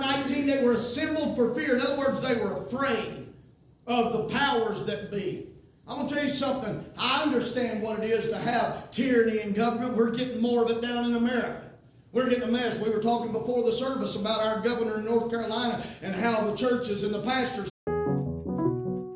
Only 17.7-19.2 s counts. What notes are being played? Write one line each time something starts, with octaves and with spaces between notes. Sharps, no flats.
E2 G#4
C#3 F#3 B3
E2
C#3 F#3 B3
E4
B2 F#4
F#3 B3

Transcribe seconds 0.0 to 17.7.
19, they were assembled for fear. In other words, they were afraid of the powers that be. I'm going to tell you something. I understand what it is to have tyranny in government. We're getting more of it down in America. We're getting a mess. We were talking before the service about our governor in North Carolina and how the churches and the pastors